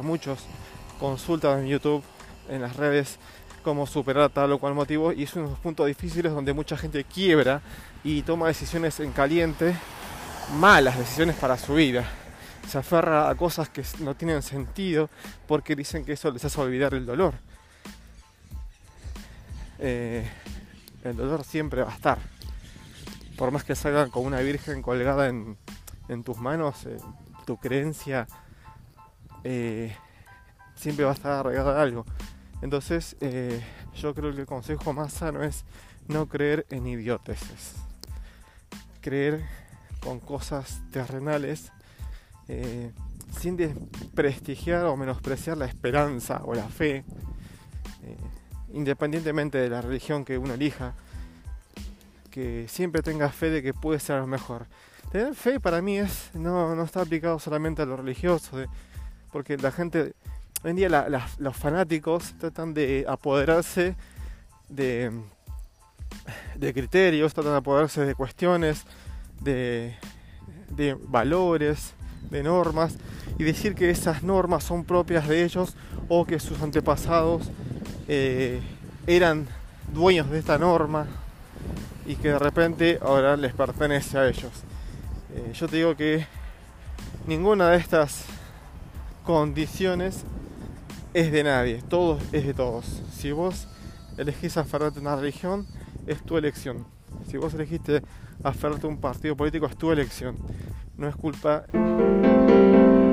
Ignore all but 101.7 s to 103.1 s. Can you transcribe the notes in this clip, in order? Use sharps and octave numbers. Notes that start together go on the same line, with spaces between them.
F3 A3
G3 A#3
A3 C4
G3 A#3
A3 C4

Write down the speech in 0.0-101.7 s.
a muchos consultan en YouTube, en las redes, cómo superar tal o cual motivo. Y es unos puntos difíciles donde mucha gente quiebra y toma decisiones en caliente, malas decisiones para su vida. Se aferra a cosas que no tienen sentido porque dicen que eso les hace olvidar el dolor. Eh, el dolor siempre va a estar. Por más que salgan con una virgen colgada en, tus manos, eh, tu creencia eh, siempre va a estar arraigada a algo. Entonces, yo creo que el consejo más sano es no creer en idioteces. Creer con cosas terrenales sin desprestigiar o menospreciar la esperanza o la fe independientemente de la religión que uno elija, que siempre tenga fe de que puede ser mejor. Tener fe para mí es no, está aplicado solamente a lo religioso, porque la gente, hoy en día los fanáticos tratan de apoderarse de, de criterios, tratan de apoderarse de cuestiones, de, de valores, de normas, y decir que esas normas son propias de ellos o que sus antepasados eh, eran dueños de esta norma y que de repente ahora les pertenece a ellos. Eh, yo te digo que ninguna de estas condiciones es de nadie, todo es de todos. Si vos elegís aferrarte a una religión, es tu elección. Si vos elegiste aferrarte a un partido político, es tu elección. No es culpa